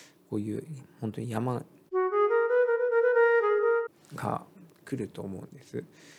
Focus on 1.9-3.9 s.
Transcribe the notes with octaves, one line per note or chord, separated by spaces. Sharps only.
F#4
G#4
A#4
B4
A#4
B4
A#4
B4
A#4
G#4
A#4